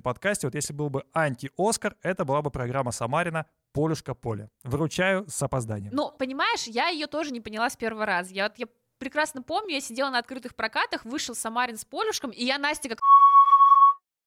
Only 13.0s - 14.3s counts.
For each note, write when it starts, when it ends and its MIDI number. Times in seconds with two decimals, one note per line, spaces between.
13.01 13.89 85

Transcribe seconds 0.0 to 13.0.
подкасте, вот если был бы анти-Оскар, это была бы программа Самарина Полюшка поле. Вручаю с опозданием. Ну, понимаешь, я ее тоже не поняла с первого раза. Я вот я прекрасно помню, я сидела на открытых прокатах, вышел Самарин с Полюшком, и я Насте как